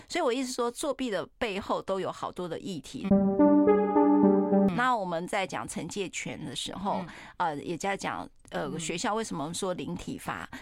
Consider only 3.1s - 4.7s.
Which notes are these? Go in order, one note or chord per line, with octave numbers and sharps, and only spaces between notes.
G3
D4
G#4
D4
G3
G3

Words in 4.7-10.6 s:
那我们在讲惩戒权的时候，呃，也在讲呃学校为什么说零体罚？